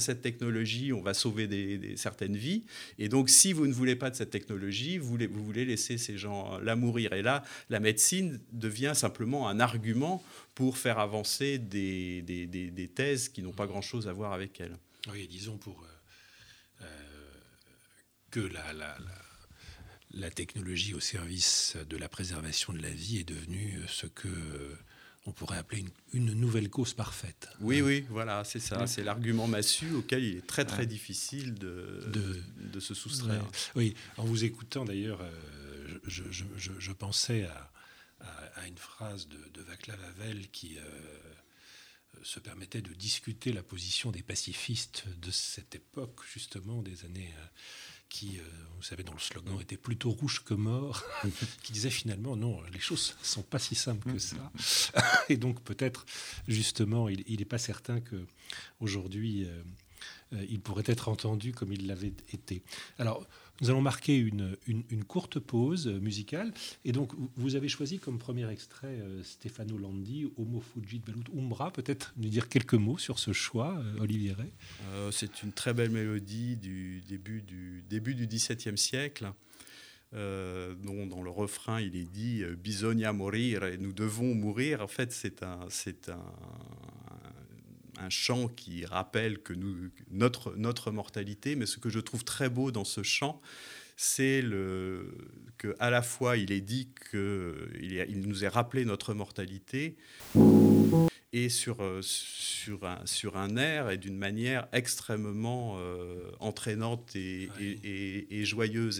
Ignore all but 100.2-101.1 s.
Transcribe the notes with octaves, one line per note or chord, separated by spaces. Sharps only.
G#2 E3 A3 C#4 F#4
E3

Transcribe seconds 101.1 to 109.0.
et sur, sur, un, sur un air et d'une manière extrêmement euh, entraînante et, et, et, joyeuse.